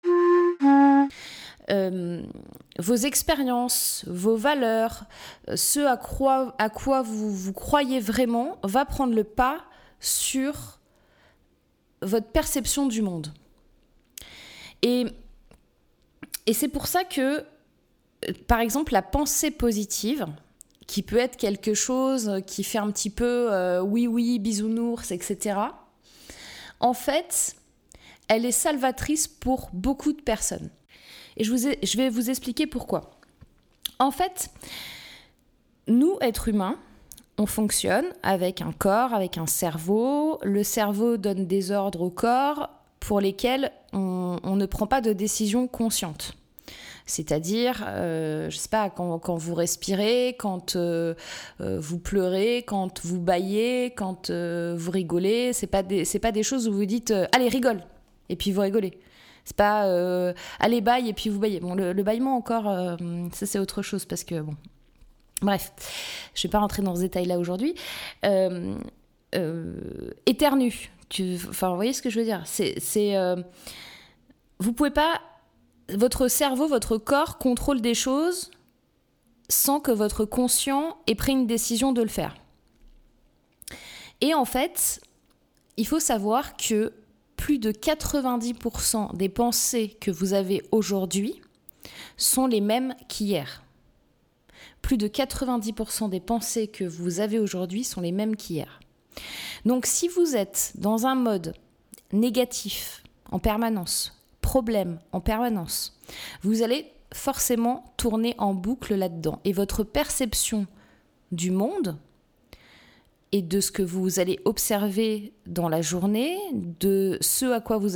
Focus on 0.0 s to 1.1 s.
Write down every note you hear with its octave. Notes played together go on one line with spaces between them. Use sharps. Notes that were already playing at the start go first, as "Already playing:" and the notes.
F4
C#4